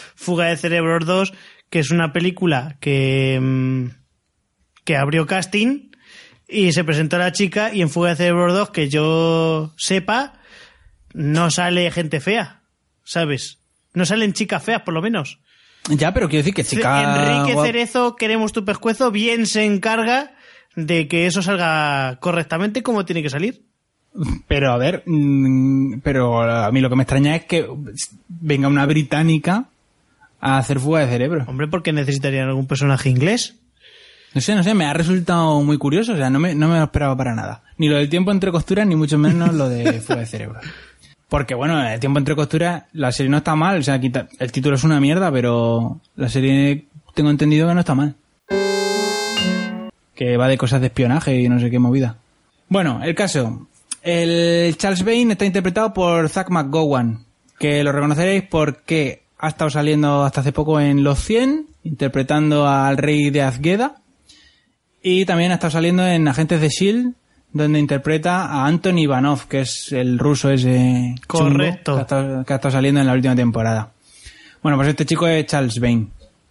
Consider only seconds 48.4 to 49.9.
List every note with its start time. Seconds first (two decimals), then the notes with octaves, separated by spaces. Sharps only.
48.51 G3 G#4 C5
48.94 A3
49.37 F#3 A3 F7